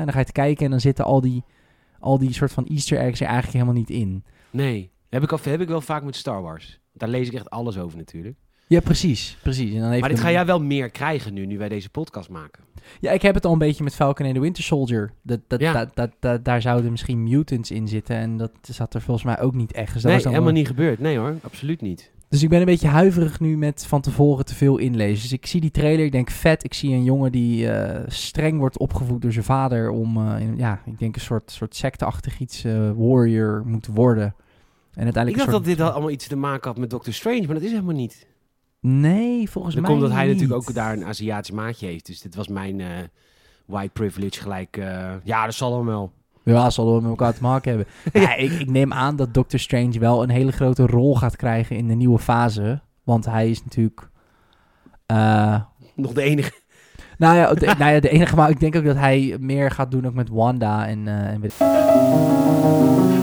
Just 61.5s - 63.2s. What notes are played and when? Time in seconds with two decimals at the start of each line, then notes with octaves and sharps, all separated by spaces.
61.61 C#4 E5
61.74 C#4 D#5
61.88 E5
61.95 C3
62.12 D#3
62.29 C#4
62.46 D#3
62.63 D#3
62.80 C3
62.98 F#3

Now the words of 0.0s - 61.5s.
En dan ga je te kijken en dan zitten al die, al die soort van easter eggs er eigenlijk helemaal niet in. Nee, heb ik, al, heb ik wel vaak met Star Wars. Daar lees ik echt alles over natuurlijk. Ja, precies. precies. En dan heeft Maar dit ga jij wel meer krijgen nu, nu wij deze podcast maken. Ja, ik heb het al een beetje met Falcon en the Winter Soldier. Dat, dat, Ja. dat, dat, dat- daar zouden misschien mutants in zitten. En dat zat er volgens mij ook niet echt. Dus, dat nee, was dan helemaal wel- niet gebeurd. Nee hoor, absoluut niet. dus ik ben een beetje huiverig nu met van tevoren te veel inlezen. Dus ik zie die trailer, ik denk vet. Ik zie een jongen die eh, streng wordt opgevoed door zijn vader om, eh, in- ja, ik denk een soort, soort secteachtig iets eh, warrior moet worden. En uiteindelijk Ik dacht dat dit allemaal iets te maken had met Doctor Strange, maar dat is helemaal niet. Nee, volgens mij komt dat hij niet. natuurlijk ook daar een Aziatisch maatje heeft. Dus dit was mijn eh, white privilege gelijk. eh, ja, dat zal dan wel. Ja, zal wel met elkaar te maken hebben. ja, ik, ik neem aan dat Doctor Strange wel een hele grote rol gaat krijgen in de nieuwe fase. Want hij is natuurlijk... eh, Nog de enige. nou, ja, de, nou ja, de enige... Maar ik denk ook dat hij meer gaat doen ook met Wanda en, en weet